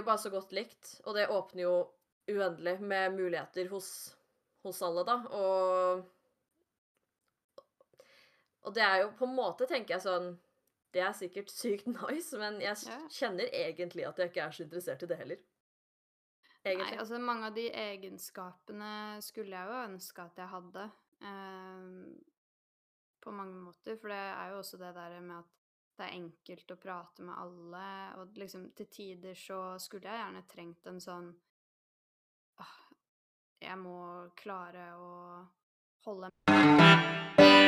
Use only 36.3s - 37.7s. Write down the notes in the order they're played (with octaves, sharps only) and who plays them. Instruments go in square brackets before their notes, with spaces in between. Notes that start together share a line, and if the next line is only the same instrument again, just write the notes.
[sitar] G2
D3
E3 G3
[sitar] G3 B3 [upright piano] D4